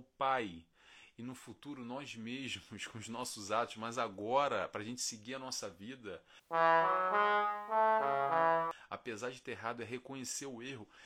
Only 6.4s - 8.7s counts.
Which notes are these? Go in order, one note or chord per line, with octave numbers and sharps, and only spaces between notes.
E3
F#3
G#3
A3
C#3
E3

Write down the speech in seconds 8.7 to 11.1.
apesar de ter errado, é reconhecer o erro